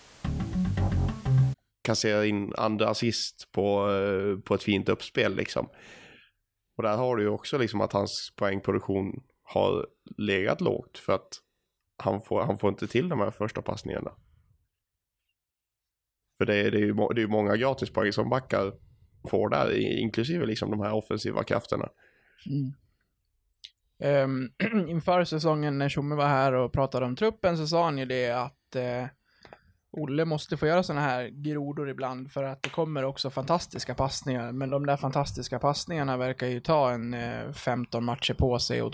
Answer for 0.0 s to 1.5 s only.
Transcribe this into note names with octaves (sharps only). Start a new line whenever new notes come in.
D1
A1
F#3
G1
F#1
F1
A3
C3
C#2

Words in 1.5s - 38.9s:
kassera in andra assist på, eh, på ett fint uppspel liksom. Och där har du ju också liksom att hans poängproduktion har legat lågt för att han får, han får inte till de här första passningarna. För det, är- det är ju det är många gratispoäng som backar får där, inklusive liksom de här offensiva krafterna. Mm. Ehm, inför säsongen när Tjomme var här och pratade om truppen så sa han ju det att eh, Olle måste få göra sådana här grodor ibland för att det kommer också fantastiska passningar. Men de där fantastiska passningarna verkar ju ta en eh, 15 matcher på sig åt